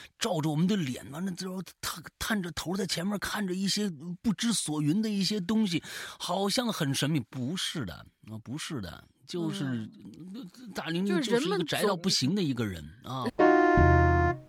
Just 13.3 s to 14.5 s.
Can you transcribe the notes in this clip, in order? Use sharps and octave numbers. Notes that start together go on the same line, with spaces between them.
D#4 F4 F#4 D#5
E2 C3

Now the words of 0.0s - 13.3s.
照着我们的脸，完了之后探探着头在前面看着一些不知所云的一些东西，好像很神秘。不是的，啊，不是的，就是大林就是一个宅到不行的一个人啊。